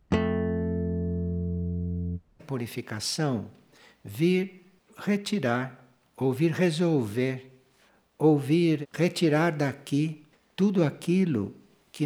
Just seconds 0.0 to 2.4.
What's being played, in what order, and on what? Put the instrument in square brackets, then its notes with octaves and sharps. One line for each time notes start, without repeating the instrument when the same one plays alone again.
[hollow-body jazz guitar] F2 A3